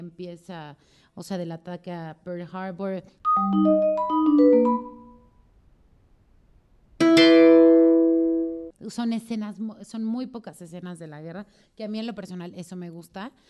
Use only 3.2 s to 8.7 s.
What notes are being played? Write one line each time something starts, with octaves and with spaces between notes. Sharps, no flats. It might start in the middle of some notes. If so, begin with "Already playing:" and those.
D#6
G3
D#4
D#5
D#5
B5
D#4
D4
B4
A#3
B5
E4
B4 A5 C6 D6